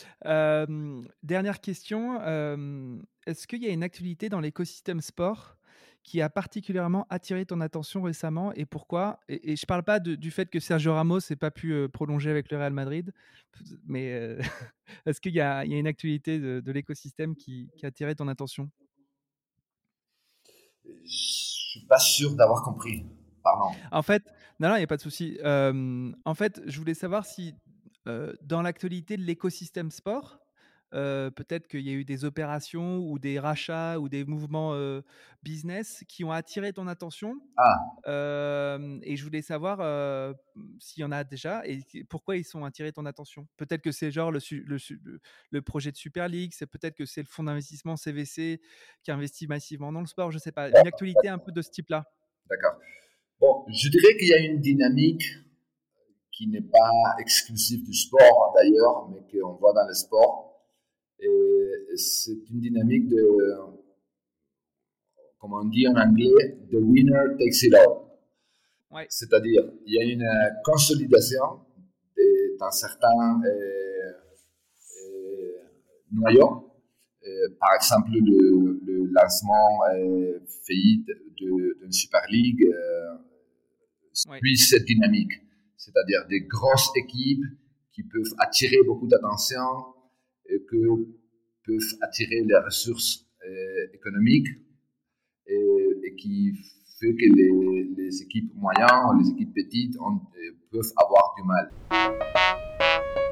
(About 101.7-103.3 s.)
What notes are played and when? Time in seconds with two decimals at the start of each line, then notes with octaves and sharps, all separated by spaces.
101.91 F#3 E4
102.05 C#5
102.21 D#5
102.35 F#3 D#5
102.80 E3 C#5
103.16 C#5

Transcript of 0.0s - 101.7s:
Euh, dernière question. Euh, est-ce qu'il y a une actualité dans l'écosystème sport qui a particulièrement attiré ton attention récemment et pourquoi et, je ne parle pas du fait que Sergio Ramos n'ait pas pu prolonger avec le Real Madrid, mais est-ce qu'il y, a une actualité de, l'écosystème qui, a attiré ton attention? Je ne suis pas sûr d'avoir compris. Pardon. En fait, non, non, il n'y a pas de souci. en fait, je voulais savoir si dans l'actualité de l'écosystème sport, euh, peut-être qu'il y a eu des opérations ou des rachats ou des mouvements euh, business qui ont attiré ton attention. Ah. Euh, et je voulais savoir s'il y en a déjà et pourquoi ils sont attirés ton attention? Peut-être que c'est genre le, le, le, projet de Super League, c'est peut-être que c'est le fonds d'investissement CVC qui investit massivement dans le sport, je ne sais pas. Une actualité un peu de ce type-là. D'accord. Bon, je dirais qu'il y a une dynamique qui n'est pas exclusive du sport d'ailleurs, mais qu'on voit dans le sport c'est une dynamique de, comme on dit en anglais, the winner takes it all. C'est-à-dire, il y a une consolidation dans certains euh, euh, noyaux. Euh, par exemple, le, le lancement euh, failli d'une Super League suit cette dynamique. C'est-à-dire des grosses équipes qui peuvent attirer beaucoup d'attention, que peuvent attirer les ressources euh, économiques et, qui fait que les, équipes moyennes, les équipes petites euh, peuvent avoir du mal.